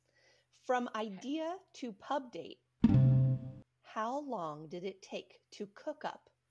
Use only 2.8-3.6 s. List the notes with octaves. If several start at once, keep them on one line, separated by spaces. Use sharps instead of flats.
A#3
G2
C3